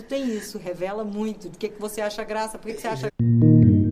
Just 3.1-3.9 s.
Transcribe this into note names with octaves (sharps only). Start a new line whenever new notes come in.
A#2
D#3
G2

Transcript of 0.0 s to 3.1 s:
tem isso, revela muito. Do que, que você acha graça? Por que, que você acha é.